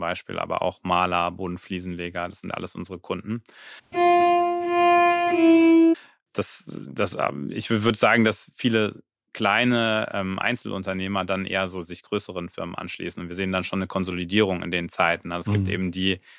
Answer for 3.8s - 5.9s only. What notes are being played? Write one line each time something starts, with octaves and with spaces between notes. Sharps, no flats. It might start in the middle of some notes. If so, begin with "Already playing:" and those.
F4
F4
E4